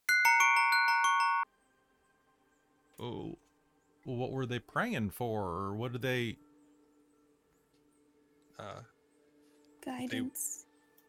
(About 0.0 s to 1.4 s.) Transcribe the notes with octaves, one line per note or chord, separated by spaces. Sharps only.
F#6 C7
A#5 C#7
C#6 D7
A#5
F#6
A#5
C#6
A#5